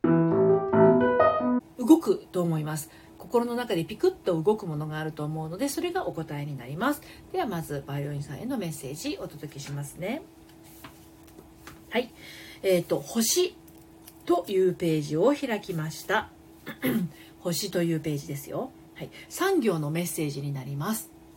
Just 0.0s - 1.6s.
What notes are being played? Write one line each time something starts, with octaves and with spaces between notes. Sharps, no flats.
E3
A1
G4
A1
B2
B4
D#5
B3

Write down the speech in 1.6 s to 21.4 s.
動くと思います。心の中でピクッと動くものがあると思うのでそれがお答えになります。ではまずバイオリンさんへのメッセージお届けしますね。はい。えっ、ー、と、星というページを開きました。星というページですよ。はい。産業のメッセージになります。